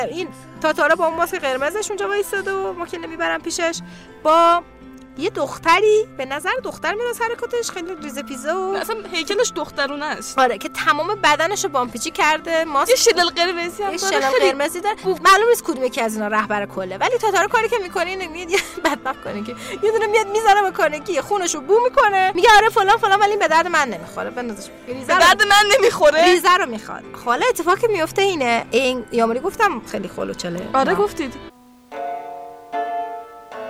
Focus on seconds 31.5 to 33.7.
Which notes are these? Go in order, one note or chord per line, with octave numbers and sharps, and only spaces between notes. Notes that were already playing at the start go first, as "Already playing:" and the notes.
Already playing: B3
D3 F#3 A#3
A#3 D4 F4 A4
B2 F#3 A3